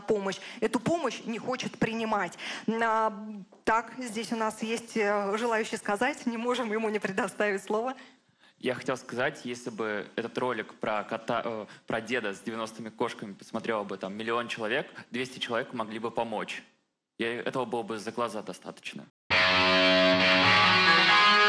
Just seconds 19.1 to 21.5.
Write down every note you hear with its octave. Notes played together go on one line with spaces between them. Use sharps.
F#2
F#2
G#2
F#3
E3
F#3
G#3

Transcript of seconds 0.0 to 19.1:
помощь, эту помощь не хочет принимать. А, так, здесь у нас есть э, желающий сказать, не можем ему не предоставить слово. Я хотел сказать, если бы этот ролик про, кота, э, про деда с 90-ми кошками посмотрел бы там миллион человек, 200 человек могли бы помочь. И этого было бы за глаза достаточно.